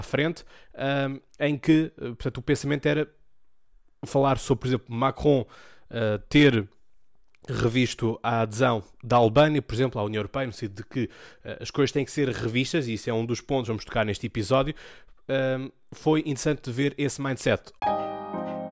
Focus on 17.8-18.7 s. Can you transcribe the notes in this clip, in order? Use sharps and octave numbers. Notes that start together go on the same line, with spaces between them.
G#5
G#1 G#2 G3 D#5 G5
G#2 F3 C4 D#4